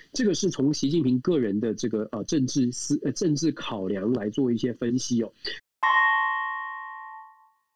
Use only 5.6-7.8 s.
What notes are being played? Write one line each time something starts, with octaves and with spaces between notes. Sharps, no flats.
A5 C6 C#6 A#6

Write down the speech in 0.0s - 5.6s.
这个是从习近平个人的这个呃政治思呃政治考量来做一些分析哦。